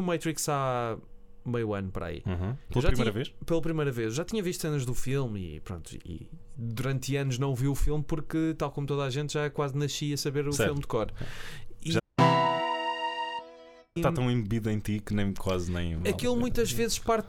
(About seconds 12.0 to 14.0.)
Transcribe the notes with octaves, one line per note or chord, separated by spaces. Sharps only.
C3 E3 B3 E4 A#5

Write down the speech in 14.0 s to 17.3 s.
E está tão embebido em ti que nem quase nem. vale Aquilo muitas vezes parte